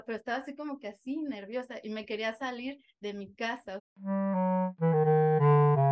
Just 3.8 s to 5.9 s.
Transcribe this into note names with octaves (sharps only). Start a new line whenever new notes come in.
G3
F#3
E3
D#3
D#3
D3
C#3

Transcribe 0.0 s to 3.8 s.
Pero estaba así como que así nerviosa y me quería salir de mi casa, o